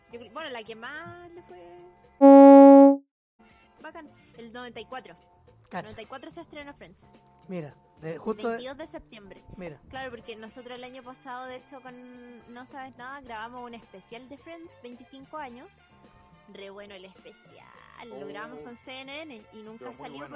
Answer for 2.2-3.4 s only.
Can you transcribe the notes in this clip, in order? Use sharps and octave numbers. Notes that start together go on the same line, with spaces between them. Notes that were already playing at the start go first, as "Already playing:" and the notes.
Already playing: C#4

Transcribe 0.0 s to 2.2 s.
Yo cre- bueno, la que más le fue